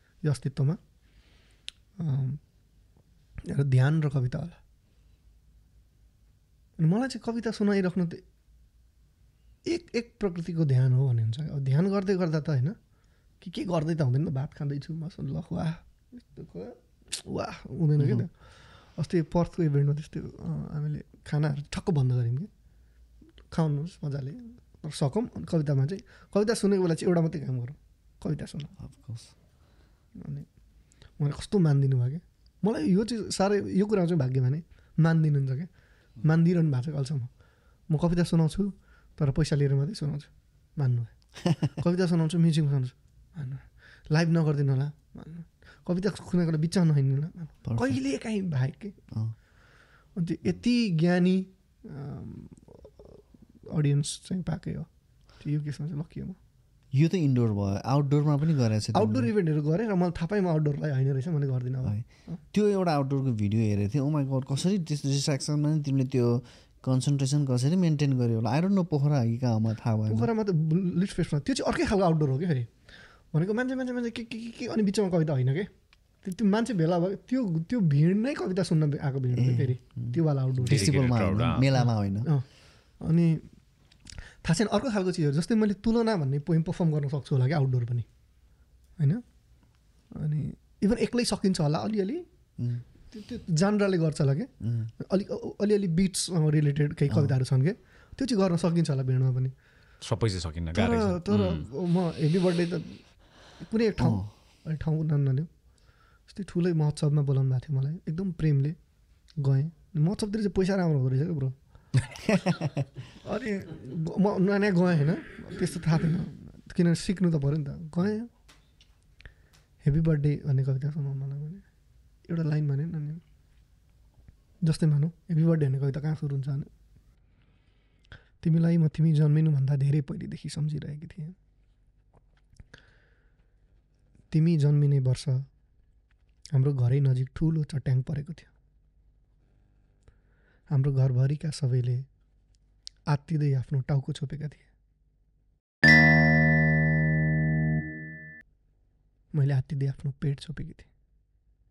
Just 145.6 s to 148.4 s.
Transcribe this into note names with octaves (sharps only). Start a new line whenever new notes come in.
D#2 A6 B6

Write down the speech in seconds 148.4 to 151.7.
मैले हात्तीले आफ्नो पेट छोपेकी थिएँ।